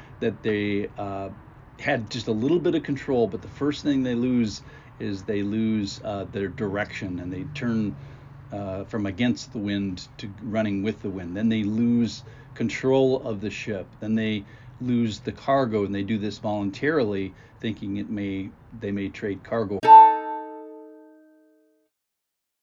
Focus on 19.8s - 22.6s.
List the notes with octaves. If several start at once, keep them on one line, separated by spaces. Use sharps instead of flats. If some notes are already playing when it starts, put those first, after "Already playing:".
D#4 A4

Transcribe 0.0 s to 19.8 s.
that they uh, had just a little bit of control, but the first thing they lose is they lose uh, their direction and they turn uh, from against the wind to running with the wind. Then they lose control of the ship. Then they lose the cargo, and they do this voluntarily, thinking it may they may trade cargo